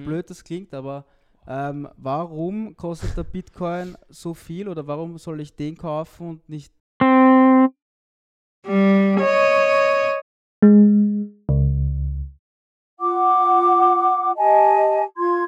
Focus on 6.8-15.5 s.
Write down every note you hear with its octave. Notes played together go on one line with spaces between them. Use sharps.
C4
G3
C#5 D#5
G#3
C#2
F4 F#5 D6
G4 D#5 G#5 A5
F4 C6 G#6